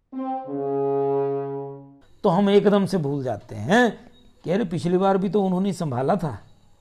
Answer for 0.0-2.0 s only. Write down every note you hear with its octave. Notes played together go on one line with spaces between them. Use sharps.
C4
C#3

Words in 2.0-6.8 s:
तो हम एकदम से भूल जाते हैं। कि अरे, पिछली बार भी तो उन्होंने संभाला था।